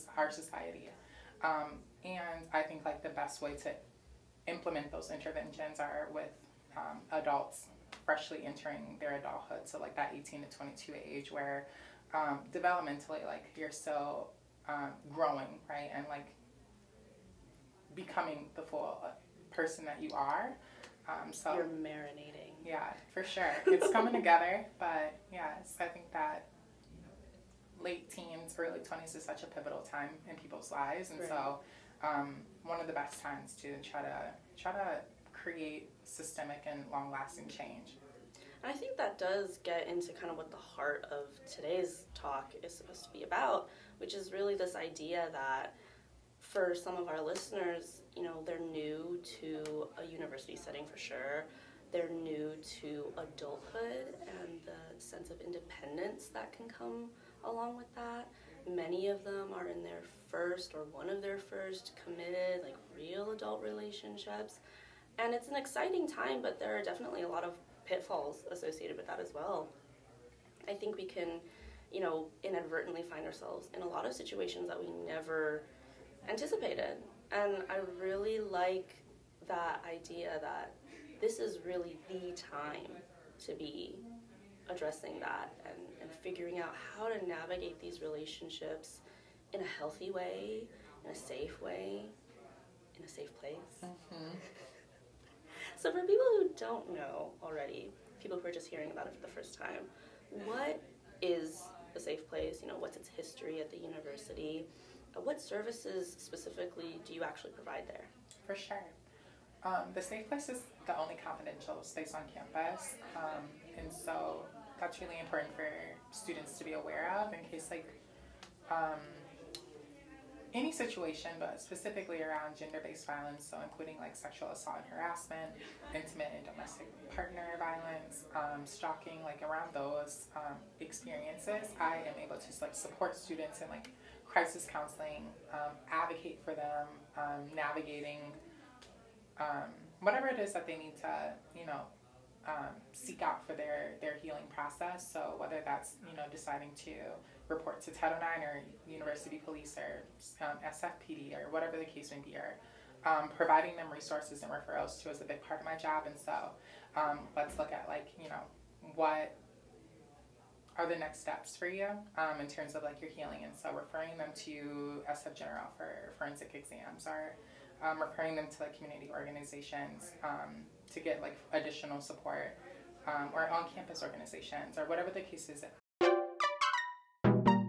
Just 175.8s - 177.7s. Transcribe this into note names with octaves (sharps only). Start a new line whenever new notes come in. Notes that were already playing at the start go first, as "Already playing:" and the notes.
F4 F#4 C5 D5 G5
D5 B5 D6
C6 C#6 E6 F#6 G6
B5 A#6
B2 E3 G3 G#3
A#2 G3 A#5